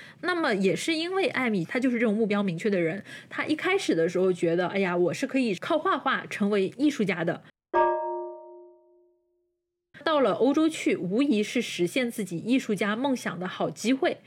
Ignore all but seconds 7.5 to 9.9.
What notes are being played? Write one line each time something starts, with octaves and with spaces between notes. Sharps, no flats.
F4 D5 D#5 F#5 A#5 D6